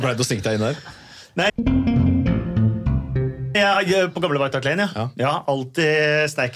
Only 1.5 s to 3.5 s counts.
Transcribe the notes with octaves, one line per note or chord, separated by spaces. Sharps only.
A#3
F1 C4
A#3
F2 C3
C4
A1 F3
A2
C2
C3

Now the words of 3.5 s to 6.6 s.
jeg, jeg, På gamle White Hart ja. Ja. ja. Alltid sneik